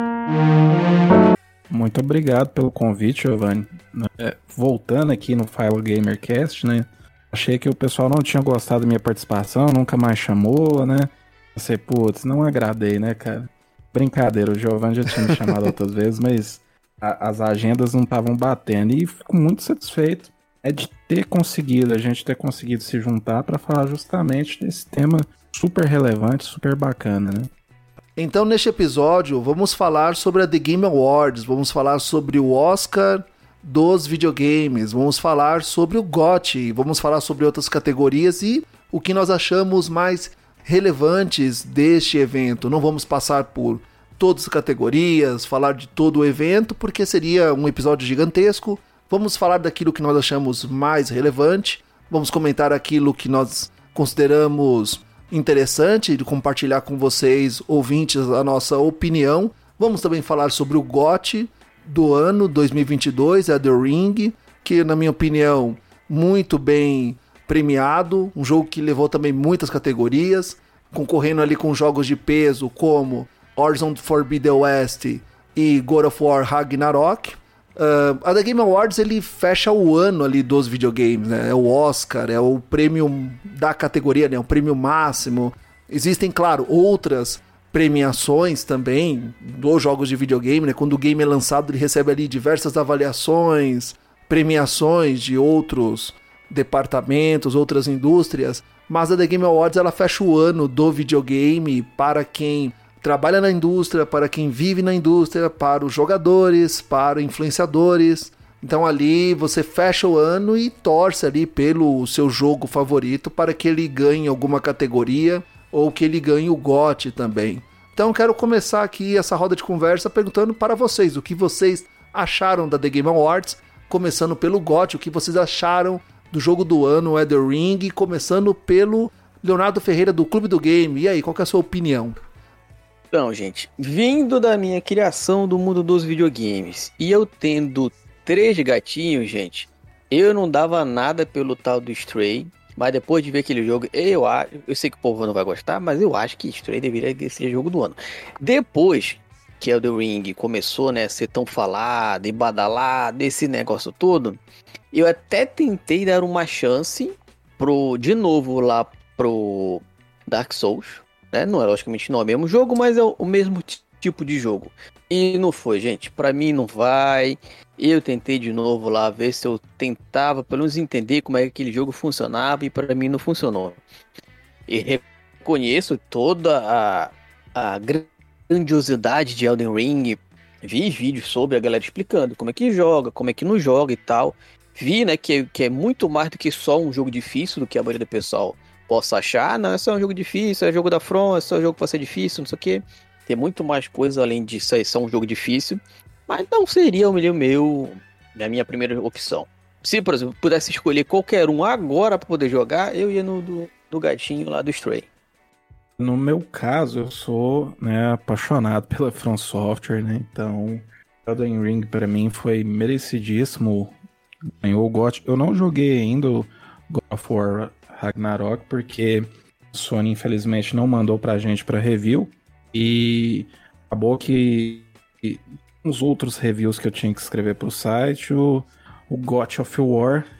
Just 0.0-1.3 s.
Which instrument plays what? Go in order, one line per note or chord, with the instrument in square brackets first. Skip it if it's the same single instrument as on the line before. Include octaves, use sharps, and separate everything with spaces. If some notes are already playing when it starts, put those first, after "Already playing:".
Already playing: [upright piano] A#3
[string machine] D#3
F3
[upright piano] F#3 A3 D#4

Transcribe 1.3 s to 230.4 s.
Muito obrigado pelo convite, Giovanni. É, voltando aqui no File Gamercast, né? Achei que o pessoal não tinha gostado da minha participação, nunca mais chamou, né? Você, putz, não agradei, né, cara? Brincadeira, o Giovanni já tinha me chamado outras vezes, mas a, as agendas não estavam batendo. E fico muito satisfeito é de ter conseguido, a gente ter conseguido se juntar para falar justamente desse tema super relevante, super bacana, né? Então, neste episódio, vamos falar sobre a The Game Awards, vamos falar sobre o Oscar dos videogames, vamos falar sobre o GOT, vamos falar sobre outras categorias e o que nós achamos mais relevantes deste evento. Não vamos passar por todas as categorias, falar de todo o evento, porque seria um episódio gigantesco. Vamos falar daquilo que nós achamos mais relevante, vamos comentar aquilo que nós consideramos interessante de compartilhar com vocês, ouvintes, a nossa opinião. Vamos também falar sobre o GOT do ano 2022, é The Ring, que na minha opinião muito bem premiado, um jogo que levou também muitas categorias, concorrendo ali com jogos de peso como Horizon Forbidden West e God of War Ragnarok. Uh, a The Game Awards ele fecha o ano ali dos videogames, né? É o Oscar, é o prêmio da categoria, né? O prêmio máximo. Existem, claro, outras premiações também dos jogos de videogame, né? Quando o game é lançado, ele recebe ali diversas avaliações, premiações de outros departamentos, outras indústrias. Mas a The Game Awards ela fecha o ano do videogame para quem trabalha na indústria, para quem vive na indústria, para os jogadores, para influenciadores. Então ali você fecha o ano e torce ali pelo seu jogo favorito para que ele ganhe alguma categoria ou que ele ganhe o GOT também. Então quero começar aqui essa roda de conversa perguntando para vocês o que vocês acharam da The Game Awards, começando pelo GOT, o que vocês acharam do jogo do ano, é The Ring, começando pelo Leonardo Ferreira do Clube do Game. E aí, qual é a sua opinião? Então, gente, vindo da minha criação do mundo dos videogames e eu tendo três gatinhos, gente, eu não dava nada pelo tal do Stray, mas depois de ver aquele jogo, eu acho, eu sei que o povo não vai gostar, mas eu acho que Stray deveria ser jogo do ano. Depois que Elden Ring começou, né, a ser tão falado e badalado, desse negócio todo, eu até tentei dar uma chance pro de novo lá pro Dark Souls, né? Não é logicamente não é o mesmo jogo, mas é o mesmo tipo de jogo. E não foi, gente. Para mim não vai. Eu tentei de novo lá ver se eu tentava pelo menos entender como é que aquele jogo funcionava e para mim não funcionou. E reconheço toda a, a grandiosidade de Elden Ring. Vi vídeos sobre a galera explicando como é que joga, como é que não joga e tal. Vi, né, que, que é muito mais do que só um jogo difícil do que a maioria do pessoal possa achar, ah, não, é só um jogo difícil, é jogo da From, é só um jogo que vai ser difícil, não sei o quê. Tem muito mais coisa além disso aí, só um jogo difícil. Mas não seria o meu, meu a minha primeira opção. Se, por exemplo, pudesse escolher qualquer um agora para poder jogar, eu ia no do, do gatinho lá do Stray. No meu caso, eu sou né, apaixonado pela From Software, né? Então, Elden Ring para mim foi merecidíssimo. Ganhou o GOT. Eu não joguei ainda o God of War Ragnarok, porque Sony infelizmente não mandou pra gente para review e acabou que uns outros reviews que eu tinha que escrever pro site, o, o God of War,